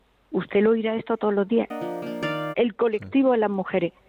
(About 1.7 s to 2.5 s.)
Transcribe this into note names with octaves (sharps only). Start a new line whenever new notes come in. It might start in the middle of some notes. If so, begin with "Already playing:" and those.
Already playing: A#3 D4 D#5 F#5
F3
A#3 D4
D#3 D5 F5